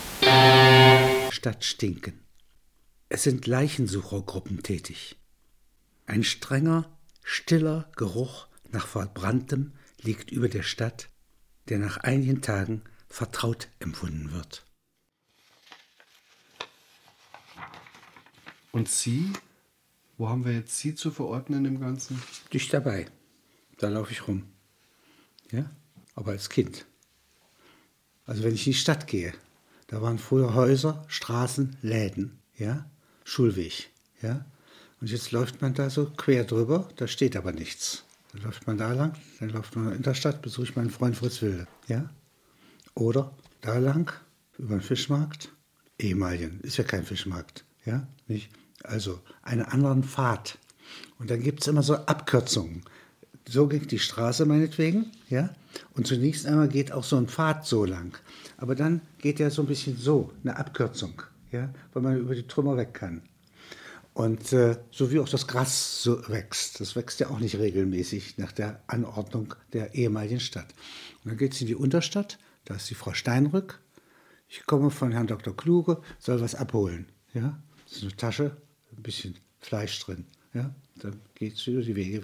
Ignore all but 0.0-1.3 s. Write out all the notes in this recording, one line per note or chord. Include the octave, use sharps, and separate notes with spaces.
G4 E5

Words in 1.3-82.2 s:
Stadt stinken. Es sind Leichensuchergruppen tätig. Ein strenger, stiller Geruch nach Verbranntem liegt über der Stadt, der nach einigen Tagen vertraut empfunden wird. Und Sie wo haben wir jetzt Sie zu verordnen im Ganzen? Dich dabei. Da laufe ich rum. Ja? Aber als Kind. Also wenn ich in die Stadt gehe, da waren früher Häuser, Straßen, Läden, ja, Schulweg, ja. Und jetzt läuft man da so quer drüber, da steht aber nichts. Dann läuft man da lang, dann läuft man in der Stadt, besuche ich meinen Freund Fritz Wilde, ja. Oder da lang, über den Fischmarkt, ehemaligen, ist ja kein Fischmarkt, ja, nicht? Also einen anderen Pfad. Und dann gibt es immer so Abkürzungen. So geht die Straße meinetwegen, ja, und zunächst einmal geht auch so ein Pfad so lang. Aber dann geht er so ein bisschen so, eine Abkürzung, ja, weil man über die Trümmer weg kann. Und äh, so wie auch das Gras so wächst, das wächst ja auch nicht regelmäßig nach der Anordnung der ehemaligen Stadt. Und dann geht es in die Unterstadt, da ist die Frau Steinrück. Ich komme von Herrn Dr. Kluge, soll was abholen. Ja? Das ist eine Tasche, bisschen Fleisch drin. Ja? Dann geht es über die Wege